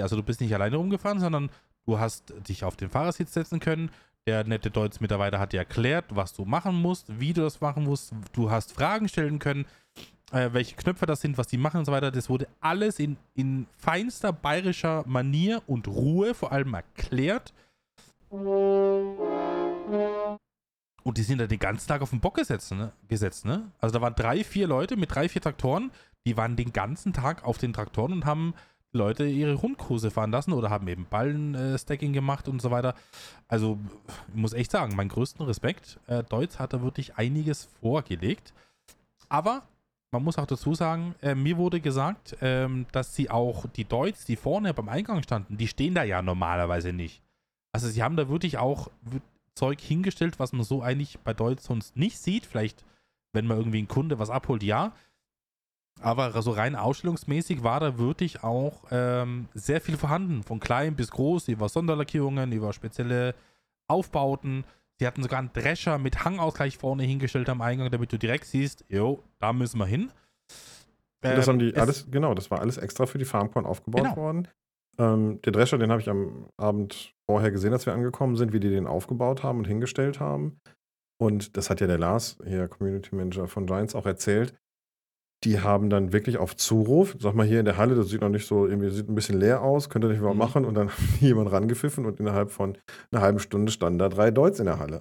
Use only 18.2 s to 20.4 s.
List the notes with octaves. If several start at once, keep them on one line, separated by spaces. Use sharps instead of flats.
G3
F3 D4 E4 F4 G#4
G#3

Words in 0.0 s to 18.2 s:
Also du bist nicht alleine rumgefahren, sondern du hast dich auf den Fahrersitz setzen können. Der nette Deutsch-Mitarbeiter hat dir erklärt, was du machen musst, wie du das machen musst. Du hast Fragen stellen können, äh, welche Knöpfe das sind, was die machen und so weiter. Das wurde alles in, in feinster bayerischer Manier und Ruhe vor allem erklärt.